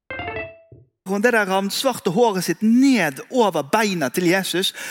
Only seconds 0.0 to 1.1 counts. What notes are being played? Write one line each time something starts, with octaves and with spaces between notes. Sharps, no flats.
C5
F5
A4
E5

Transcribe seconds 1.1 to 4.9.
hun det der ravnsvarte håret sitt ned over beina til Jesus.